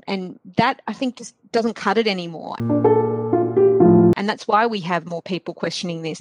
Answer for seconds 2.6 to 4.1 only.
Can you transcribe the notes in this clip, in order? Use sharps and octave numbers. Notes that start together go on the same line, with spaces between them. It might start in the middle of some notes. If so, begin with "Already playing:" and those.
Already playing: A#2
D4
A4
F4
G4
A2 F3 F4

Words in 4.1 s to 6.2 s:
And that's why we have more people questioning this.